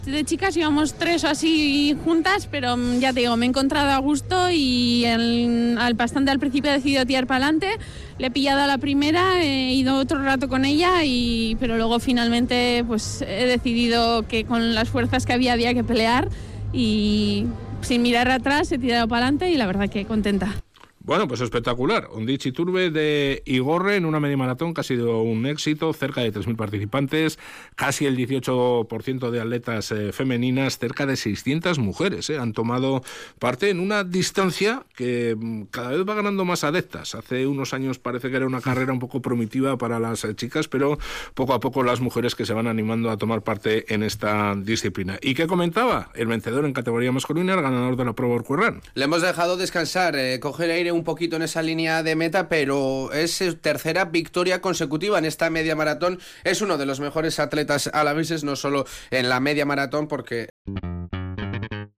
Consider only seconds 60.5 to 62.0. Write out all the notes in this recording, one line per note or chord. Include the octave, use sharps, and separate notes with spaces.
G2
F#2
F2
F#2
G#2
G2
A#2
A2
G#2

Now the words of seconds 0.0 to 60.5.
de chicas, íbamos tres o así juntas, pero mm, ya te digo, me he encontrado a gusto y al bastante al principio he decidido tirar para adelante le he pillado a la primera, he ido otro rato con ella, y, pero luego finalmente pues he decidido que con las fuerzas que había había que pelear y sin mirar atrás he tirado para adelante y la verdad que contenta. Bueno, pues espectacular. Un Turbe de Igorre en una media maratón que ha sido un éxito, cerca de 3.000 participantes, casi el 18% de atletas eh, femeninas, cerca de 600 mujeres eh, han tomado parte en una distancia que mm, cada vez va ganando más adeptas. Hace unos años parece que era una carrera un poco primitiva para las eh, chicas, pero poco a poco las mujeres que se van animando a tomar parte en esta disciplina. ¿Y qué comentaba? El vencedor en categoría masculina, el ganador de la prueba Orcurran. Le hemos dejado descansar, coger aire un poquito en esa línea de meta, pero es tercera victoria consecutiva en esta media maratón. Es uno de los mejores atletas a la alaveses, no solo en la media maratón, porque